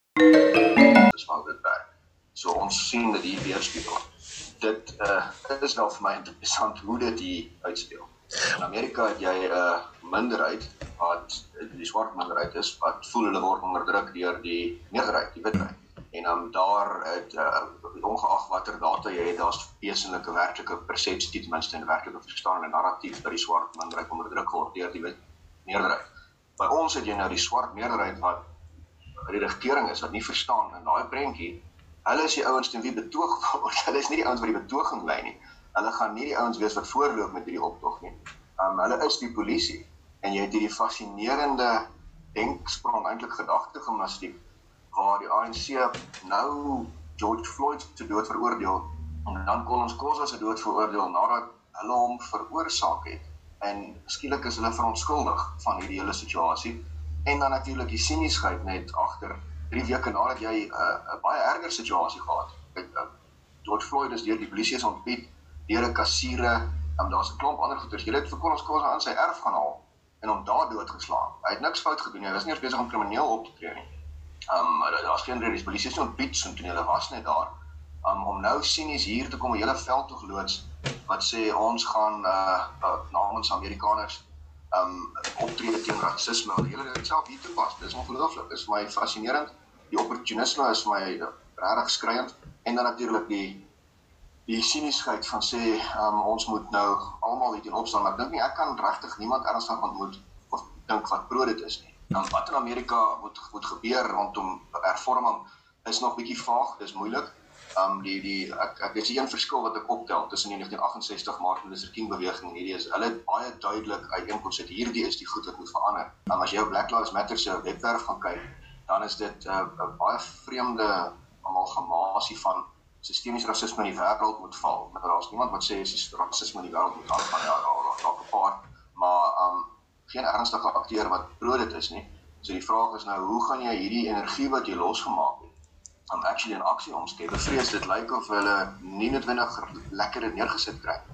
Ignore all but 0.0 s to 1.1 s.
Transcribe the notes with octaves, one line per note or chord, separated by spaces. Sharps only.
D#4 B4
A#4 C#5 D#5
E4 A4 F5
A#3 C#4 C#5 D5
G#3 C#4 C#5 D#5 G5